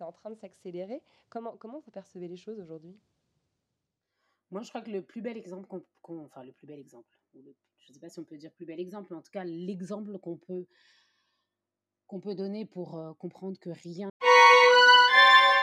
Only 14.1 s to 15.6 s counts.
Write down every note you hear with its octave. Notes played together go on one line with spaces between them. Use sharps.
B4 A#5 C#6 B6
B5 F#6
C#5 G5 C6 A6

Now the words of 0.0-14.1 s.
en train de s'accélérer comment, comment vous percevez les choses aujourd'hui? Moi, je crois que le plus bel exemple qu'on, enfin le plus bel exemple, je ne sais pas si on peut dire plus bel exemple, mais en tout cas l'exemple qu'on peut qu'on peut donner pour euh, comprendre que rien